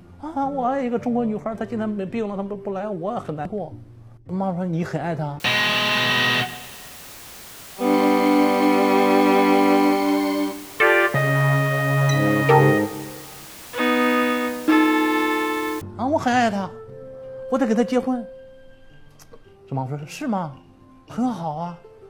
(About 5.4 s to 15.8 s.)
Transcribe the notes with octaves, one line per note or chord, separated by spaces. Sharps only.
B2 G#3
G3 B3 D4 C6 C#7
F4 G4 A4 D5
C#3 D#5
G#2 B6
G#2 G4 A4 A#4
B3 D#4
D#4 F4 A4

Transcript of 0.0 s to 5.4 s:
啊，我爱一个中国女孩，她今天没病了，她不不来，我很难过。妈妈说：“你很爱她